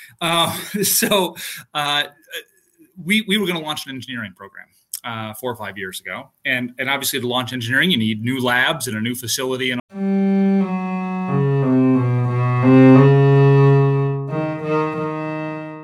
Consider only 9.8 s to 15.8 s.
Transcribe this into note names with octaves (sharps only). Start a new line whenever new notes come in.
G3
F#3
C#3
C3
B2
B2
C3
C#3
D#3
D#3
D#3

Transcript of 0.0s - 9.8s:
Uh, so, uh, we we were going to launch an engineering program uh, four or five years ago. And, and obviously, to launch engineering, you need new labs and a new facility and